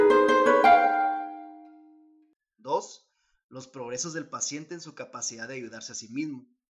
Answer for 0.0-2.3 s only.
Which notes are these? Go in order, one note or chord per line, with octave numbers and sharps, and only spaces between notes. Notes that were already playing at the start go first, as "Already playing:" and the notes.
Already playing: D#4 G#4 B4
C5
C5
B4 C#5
F5 G5